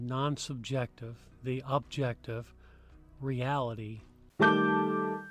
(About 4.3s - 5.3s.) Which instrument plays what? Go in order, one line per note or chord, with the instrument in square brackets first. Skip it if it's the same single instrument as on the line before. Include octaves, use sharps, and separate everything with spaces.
[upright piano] D#3 G3 A3 A5 D6 G6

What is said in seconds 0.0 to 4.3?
non subjective, the objective reality